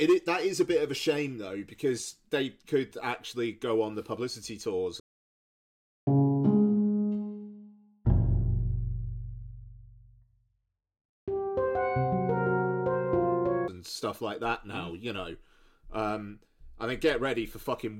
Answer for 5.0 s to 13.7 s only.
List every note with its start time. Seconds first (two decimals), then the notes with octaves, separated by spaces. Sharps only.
6.07 C#3
6.44 G#3
8.06 F#1 F2 A#2
11.28 G4
11.57 C5
11.75 F#5
11.96 C3
12.12 F#3
12.29 A#4
12.46 F#4
12.86 C5
13.13 F4
13.45 C#5